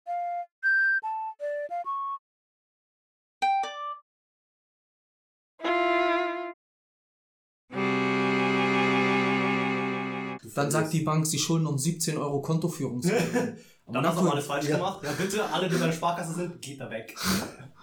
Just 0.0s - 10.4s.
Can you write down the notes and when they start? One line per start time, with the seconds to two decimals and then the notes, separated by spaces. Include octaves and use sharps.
0.07 F5
0.64 G6
1.03 A5
1.41 D5
1.70 F5
1.86 C#6
3.42 G5
3.63 D5 D6
5.60 E4 F4
7.74 C3 G3 F#4 G#4